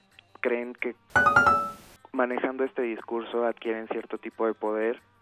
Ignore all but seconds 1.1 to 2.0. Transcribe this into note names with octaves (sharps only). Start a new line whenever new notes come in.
F#6
D#6
F6
E6